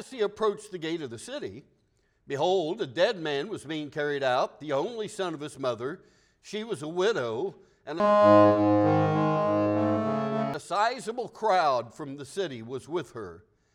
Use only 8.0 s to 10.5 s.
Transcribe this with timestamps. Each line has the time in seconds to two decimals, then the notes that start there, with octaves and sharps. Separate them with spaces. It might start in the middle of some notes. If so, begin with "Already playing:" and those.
Already playing: G#3
8.22 G#2
8.54 G#2
8.84 D#3
9.13 G#3
9.44 G#2
9.74 A3
10.04 C#3
10.35 C#3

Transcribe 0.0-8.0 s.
as he approached the gate of the city, behold, a dead man was being carried out, the only son of his mother. She was a widow, and